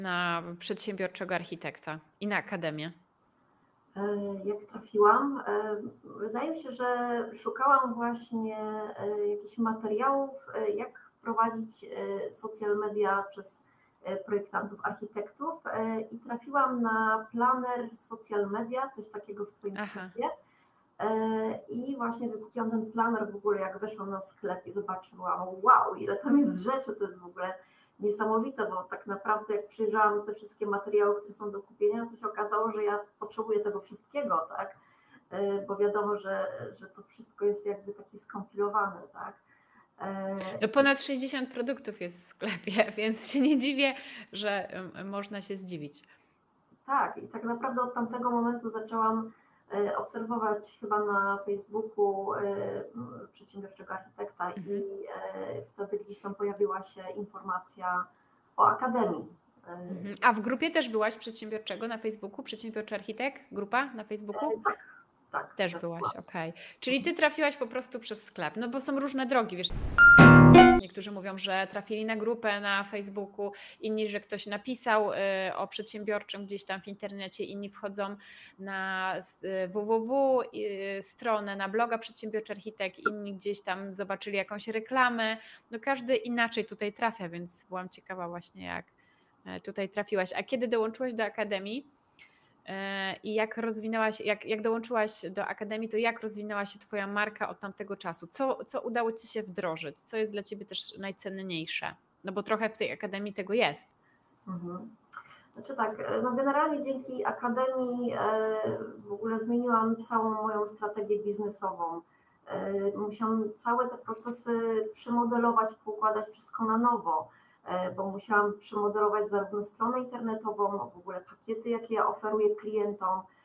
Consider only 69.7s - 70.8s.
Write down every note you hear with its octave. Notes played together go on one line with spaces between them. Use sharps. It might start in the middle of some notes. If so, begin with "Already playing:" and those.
F6
D#2 A#2 B3
F4 F#5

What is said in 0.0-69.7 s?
na przedsiębiorczego architekta i na akademię? E, jak trafiłam, e, wydaje mi się, że szukałam właśnie e, jakichś materiałów, jak prowadzić social media przez projektantów, architektów i trafiłam na planer social media, coś takiego w Twoim sklepie. I właśnie wykupiłam ten planer w ogóle, jak weszłam na sklep i zobaczyłam, wow, ile tam jest rzeczy, to jest w ogóle niesamowite, bo tak naprawdę jak przyjrzałam te wszystkie materiały, które są do kupienia, to się okazało, że ja potrzebuję tego wszystkiego, tak? E, bo wiadomo, że, że to wszystko jest jakby takie skompilowane, tak? E, no ponad 60 produktów jest w sklepie, więc się nie dziwię, że można się zdziwić. Tak, i tak naprawdę od tamtego momentu zaczęłam e, obserwować chyba na Facebooku przedsiębiorczego architekta mhm. i wtedy gdzieś tam pojawiła się informacja o Akademii. Mhm. A w grupie też byłaś przedsiębiorczego na Facebooku? Przedsiębiorczy architekt? Grupa na Facebooku? Tak, tak. Też tak byłaś, okej. Okay. Czyli ty trafiłaś po prostu przez sklep. No bo są różne drogi, wiesz,